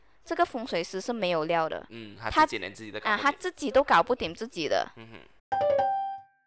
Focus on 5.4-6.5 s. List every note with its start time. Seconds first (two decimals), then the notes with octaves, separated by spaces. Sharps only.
5.52 G5
5.61 D5
5.70 C#5
5.79 G5